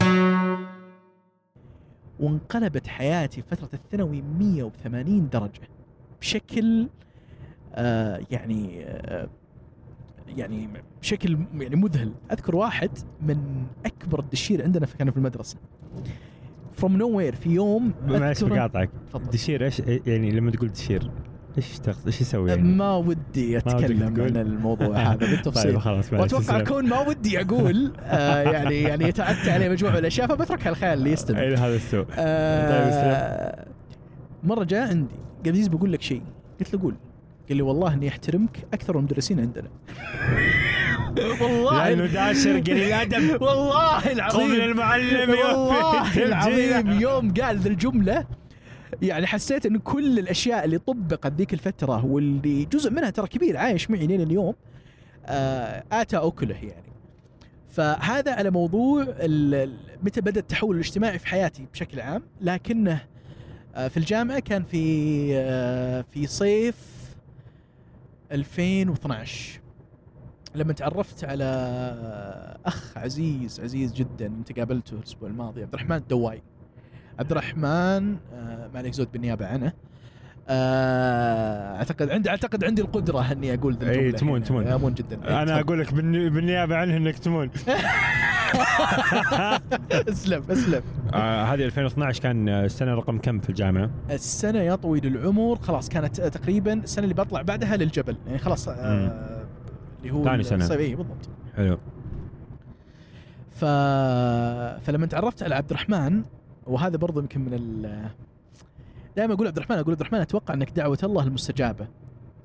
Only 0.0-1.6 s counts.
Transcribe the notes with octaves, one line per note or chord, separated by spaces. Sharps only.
F#3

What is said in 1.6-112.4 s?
وانقلبت حياتي في فترة الثانوي 180 درجة. بشكل آه يعني آه يعني بشكل يعني مذهل. أذكر واحد من أكبر الدشير عندنا في- كان في المدرسة. from nowhere في يوم معلش بقاطعك. دشير إيش يعني لما تقول دشير إيش تقصد إيش يسوي يعني؟ ما ودي أتكلم تقول؟ عن الموضوع هذا بالتفصيل. طيب خلاص وأتوقع. أكون ما ودي أقول آه يعني يعني يتعدى عليه مجموعة من الأشياء فبتركها الخيال اللي يستمع اي هذا السوء. آه مرة جاء عندي قال بقول لك شيء. قلت له قول. قال لي والله إني أحترمك أكثر من المدرسين عندنا. والله لأنه داشر قليل ادب والله العظيم. المعلم والله العظيم. يوم قال ذي الجملة يعني حسيت إن كل الأشياء اللي طبقت ذيك الفترة واللي جزء منها ترى كبير عايش معي لين اليوم آه اتى اكله يعني. فهذا على موضوع متى بدا التحول الاجتماعي في حياتي بشكل عام. لكنه آه في الجامعة كان في آه في صيف 2012 لما تعرفت على أخ عزيز عزيز جدا أنت قابلته الأسبوع الماضي عبد الرحمن الدواي. عبد الرحمن آه ما عليك زود بالنيابة عنه. أعتقد عندي أعتقد عندي القدرة إني أقول إي، الجملة. تمون-. تمون. امون جدا. أنا أقول لك بالني- بالنيابة عنه إنك تمون. اسلم اسلم. آه هذه 2012 كان السنة رقم كم في الجامعة؟ السنة يا طويل العمر. خلاص كانت تقريبا السنة اللي بطلع بعدها للجبل. يعني خلاص آه اللي هو ثاني سنة. الصيف، إي، بالضبط. حلو. ف... فلما تعرفت على عبد الرحمن وهذا برضه يمكن من ال دائما أقول عبد الرحمن أقول عبد الرحمن أتوقع أنك دعوة الله المستجابة.